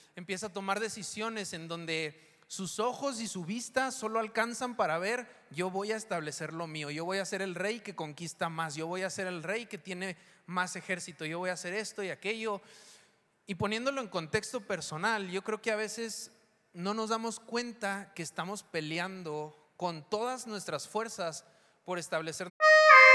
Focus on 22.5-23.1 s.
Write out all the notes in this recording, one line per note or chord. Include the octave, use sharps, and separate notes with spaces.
D#5
C5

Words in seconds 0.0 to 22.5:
empieza a tomar decisiones en donde sus ojos y su vista solo alcanzan para ver, yo voy a establecer lo mío, yo voy a ser el rey que conquista más, yo voy a ser el rey que tiene más ejército, yo voy a hacer esto y aquello. Y poniéndolo en contexto personal, yo creo que a veces no nos damos cuenta que estamos peleando con todas nuestras fuerzas por establecer